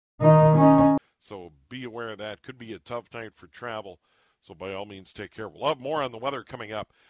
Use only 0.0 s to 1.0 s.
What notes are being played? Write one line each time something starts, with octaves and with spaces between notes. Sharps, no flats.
D#3 D#4
C#4 D#4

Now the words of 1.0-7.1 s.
So be aware of that. Could be a tough night for travel. So by all means, take care. We'll have more on the weather coming up